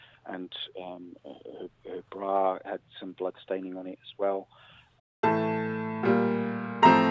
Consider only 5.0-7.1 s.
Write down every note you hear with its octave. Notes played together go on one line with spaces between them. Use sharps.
A2 E3 A3 A5
A#2 G3 A#3
A2 F3 A3 C4 A#5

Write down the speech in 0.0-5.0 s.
And um, her, her bra had some blood staining on it as well.